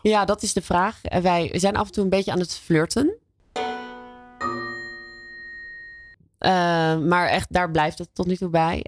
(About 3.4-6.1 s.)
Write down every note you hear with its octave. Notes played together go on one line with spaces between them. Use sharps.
F#3 B3 A4
A#2 D6 D#6 A#6